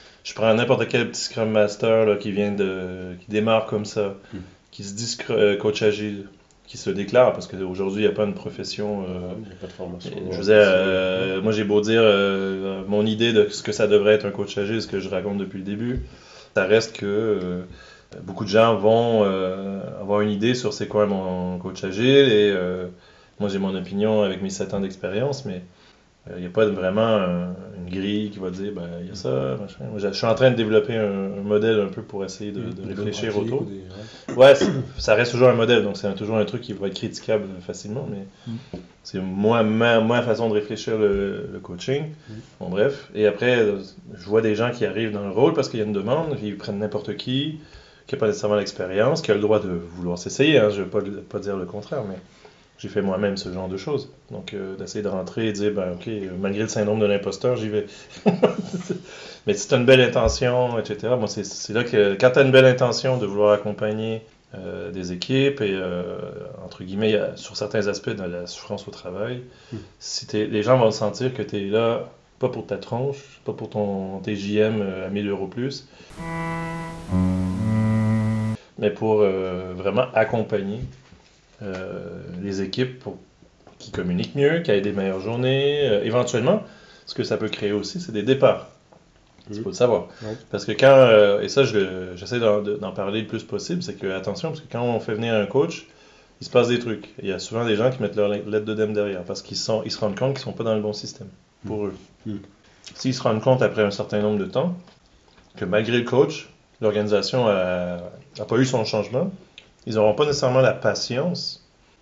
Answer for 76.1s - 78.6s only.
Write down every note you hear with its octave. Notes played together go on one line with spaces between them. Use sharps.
E3
F#2
A2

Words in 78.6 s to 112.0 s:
mais pour vraiment accompagner les équipes pour qui communiquent mieux, qui aient des meilleures journées. Euh, éventuellement, ce que ça peut créer aussi, c'est des départs. Il faut le savoir. Parce que quand, euh, et ça, j'essaie d'en de- d'en parler le plus possible, c'est que, attention, parce que quand on fait venir un coach, il se passe des trucs. Il y a souvent des gens qui mettent leur lettre de dème derrière parce qu'ils ils se rendent compte qu'ils sont pas dans le bon système pour eux. Mhm. S'ils se rendent compte après un certain nombre de temps que malgré le coach, l'organisation n'a pas eu son changement, ils n'auront pas nécessairement la patience